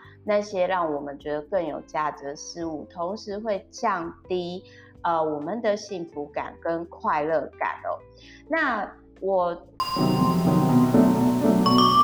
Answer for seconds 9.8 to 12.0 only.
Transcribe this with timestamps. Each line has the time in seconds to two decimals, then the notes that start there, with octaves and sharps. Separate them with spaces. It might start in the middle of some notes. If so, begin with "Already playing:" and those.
Already playing: C6
9.96 C3 D#3 F#3
10.21 F2
10.45 C3 D#3 F#3
10.69 B2
10.93 F#3 A3 D4
11.17 B2
11.41 F#3 A3 D4
11.66 B2 C#6
11.78 D6